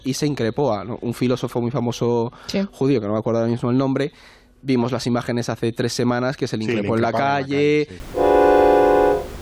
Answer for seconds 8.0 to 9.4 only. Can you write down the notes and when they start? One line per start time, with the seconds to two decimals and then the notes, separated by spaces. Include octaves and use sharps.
8.15 D4 F4 F#4 G#4 B4 C5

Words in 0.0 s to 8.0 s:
y se increpó a ¿no? un filósofo muy famoso Sí. judío, que no me acuerdo ahora mismo el nombre, vimos las imágenes hace tres semanas que se le Sí, increpó en la increparon en la calle, calle, sí,